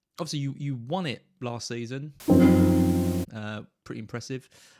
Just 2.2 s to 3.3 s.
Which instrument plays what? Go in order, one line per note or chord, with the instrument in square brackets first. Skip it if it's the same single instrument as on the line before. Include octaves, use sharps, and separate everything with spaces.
[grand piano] F#2 F3 C4 D#4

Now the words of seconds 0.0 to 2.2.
obviously, you you won it last season.